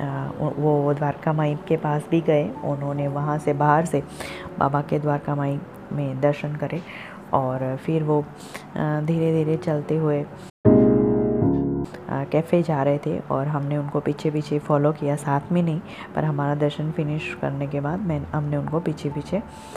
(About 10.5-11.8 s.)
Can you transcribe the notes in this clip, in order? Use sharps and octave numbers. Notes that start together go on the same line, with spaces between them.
C2 A#2 G#3 D#4
C#2 C#3 F3